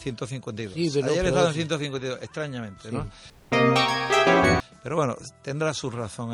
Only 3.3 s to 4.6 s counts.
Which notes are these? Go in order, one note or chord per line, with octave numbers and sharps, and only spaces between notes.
C3 A#3 D#5
G5 A#5 C#6 D6 E6
G#6
G4 G#4 E5 G5
F3 B3 C#4 E4 G4 C#5
G1 E2 D3 F#4 C#7